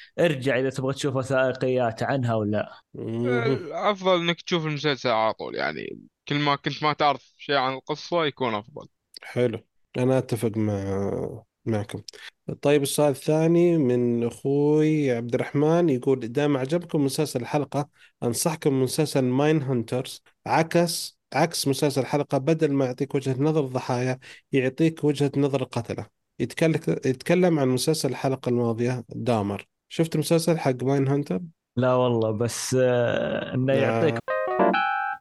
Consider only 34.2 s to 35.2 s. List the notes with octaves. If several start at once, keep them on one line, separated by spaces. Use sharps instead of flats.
C5 D#5
F#4 D#5
F#3 G3 A#3 D4 E4 F4
G5 G#5 E6 F#6 G6